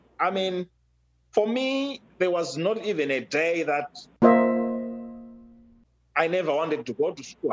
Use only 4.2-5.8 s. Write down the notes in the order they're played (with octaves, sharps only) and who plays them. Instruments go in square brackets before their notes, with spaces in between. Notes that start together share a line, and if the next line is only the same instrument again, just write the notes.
[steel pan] A#3 F4 C5 D#5 E5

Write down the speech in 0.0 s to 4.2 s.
I mean, for me, there was not even a day that